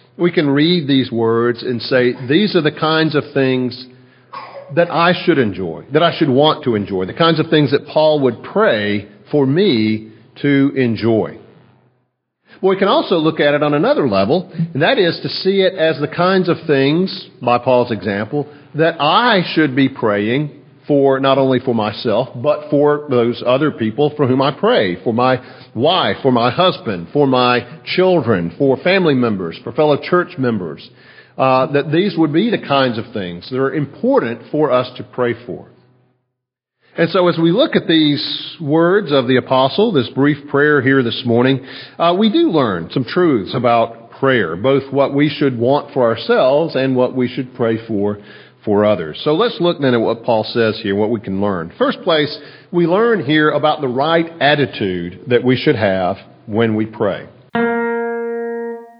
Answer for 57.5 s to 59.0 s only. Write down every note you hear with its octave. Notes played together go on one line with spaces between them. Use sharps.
A#3